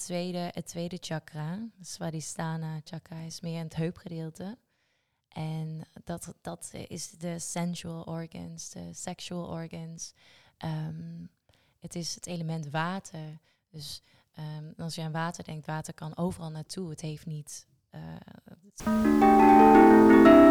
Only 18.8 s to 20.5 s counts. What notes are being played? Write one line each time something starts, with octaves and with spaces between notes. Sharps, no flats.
A3
D4 F#4
A3 G4 G5
D4 F#4 A5
G5
A3 A4 A5
C4 E4 G4
A3
C4 E4 G4
D4 E5 E6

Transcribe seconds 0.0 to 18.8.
tweede, het tweede chakra, Swadhisthana chakra, is meer in het heupgedeelte. En dat, dat is de sensual organs, de sexual organs. Ehm, het is het element water. Dus ehm, als je aan water denkt, water kan overal naartoe. Het heeft niet, eh, het